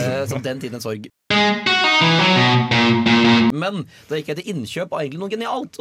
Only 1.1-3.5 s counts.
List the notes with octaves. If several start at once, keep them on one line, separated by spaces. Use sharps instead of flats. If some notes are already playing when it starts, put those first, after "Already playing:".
G#3
F#4
D#4
E3
F#3
B2
A#2
A#2
A#2